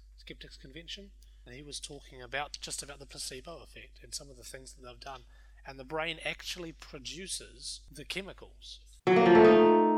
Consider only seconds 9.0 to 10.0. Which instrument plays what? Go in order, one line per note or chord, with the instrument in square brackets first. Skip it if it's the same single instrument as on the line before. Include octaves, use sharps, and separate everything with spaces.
[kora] F#3
A#3
F3
A3
D#4